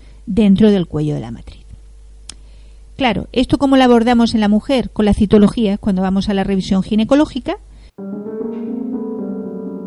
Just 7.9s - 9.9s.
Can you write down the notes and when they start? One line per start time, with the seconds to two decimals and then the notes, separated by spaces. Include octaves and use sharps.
7.98 G3
8.12 G#3
8.26 A3
8.40 G#3 A#3
8.67 A#3 C4
8.92 A3 B3
9.19 G3 A3
9.41 A3
9.45 F#3 G#3
9.65 C#4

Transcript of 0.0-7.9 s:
dentro del cuello de la matriz. Claro, ¿esto cómo lo abordamos en la mujer? Con la citología, cuando vamos a la revisión ginecológica